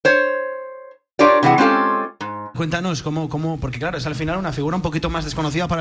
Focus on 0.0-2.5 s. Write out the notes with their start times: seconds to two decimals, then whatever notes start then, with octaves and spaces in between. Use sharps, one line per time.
0.05 C5 C#5
1.19 D4 F4 G4 A#4 C#5 D5
1.43 C3 E3 G#3 F#5
1.58 G#3 C4 C#4 F4 G4 A4
2.21 G#2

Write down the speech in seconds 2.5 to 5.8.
Cuéntanos, ¿cómo, cómo, porque claro, es al final una figura un poquito más desconocida para